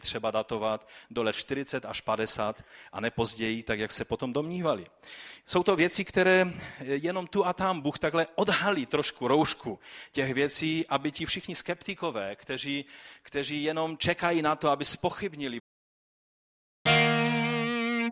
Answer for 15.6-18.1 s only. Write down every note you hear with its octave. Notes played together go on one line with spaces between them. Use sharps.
D#3 A#3 F4 F#4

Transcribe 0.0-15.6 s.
třeba datovat do let 40 až 50 a ne později, tak jak se potom domnívali. Jsou to věci, které jenom tu a tam Bůh takhle odhalí trošku roušku těch věcí, aby ti všichni skeptikové, kteří, kteří jenom čekají na to, aby spochybnili